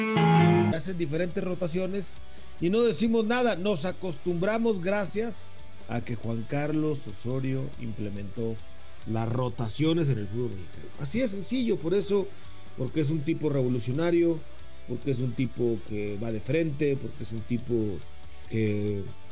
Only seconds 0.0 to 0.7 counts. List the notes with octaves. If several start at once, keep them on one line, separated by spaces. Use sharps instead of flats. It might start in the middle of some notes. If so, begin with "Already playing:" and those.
Already playing: A3
E3 G#4
F#4
G#2 F4